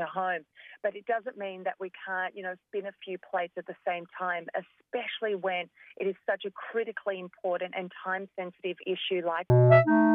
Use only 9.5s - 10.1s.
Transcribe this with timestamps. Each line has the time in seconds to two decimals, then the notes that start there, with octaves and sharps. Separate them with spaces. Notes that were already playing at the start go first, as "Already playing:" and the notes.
Already playing: B2
9.70 E5
9.85 A3 D#4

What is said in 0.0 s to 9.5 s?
home. But it doesn't mean that we can't, you know, spin a few plates at the same time, especially when it is such a critically important and time sensitive issue like